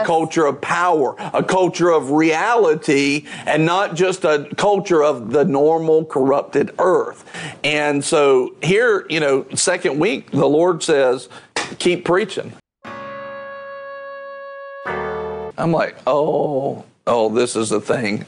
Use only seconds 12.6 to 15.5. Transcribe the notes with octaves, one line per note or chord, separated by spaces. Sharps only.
C#2 A#2 C#5
D#2 F#3 G3 A#3 B3 F#4 A4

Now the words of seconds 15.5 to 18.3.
I'm like, oh, oh, this is a thing.